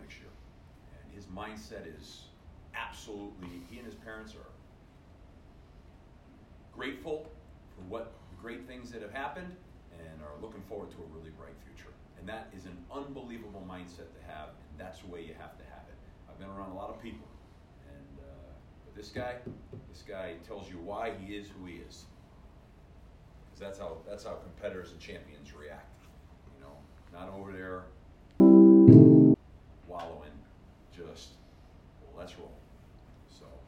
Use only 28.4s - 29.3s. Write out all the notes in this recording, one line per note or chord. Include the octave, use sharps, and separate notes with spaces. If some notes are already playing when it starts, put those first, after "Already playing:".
Already playing: G3 C4 E4
C3 D#3 A3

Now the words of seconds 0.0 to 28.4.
next year. And his mindset is absolutely, he and his parents are grateful for what great things that have happened and are looking forward to a really bright future. And that is an unbelievable mindset to have, and that's the way you have to have it. I've been around a lot of people, this guy, this guy tells you why he is who he is. Because that's how that's how competitors and champions react. You know, not over there